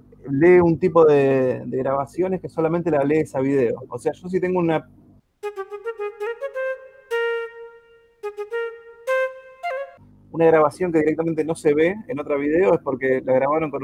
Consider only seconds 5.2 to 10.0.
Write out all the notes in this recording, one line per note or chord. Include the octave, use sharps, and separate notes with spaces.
G#4
G4
G#4
A#4
G#4
G#4
A#4
C#5
C5
A#4
G#4
G#4
A#4
C5
F5
C5
C#5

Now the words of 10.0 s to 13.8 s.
una grabación que directamente no se ve en otro video es porque la grabaron con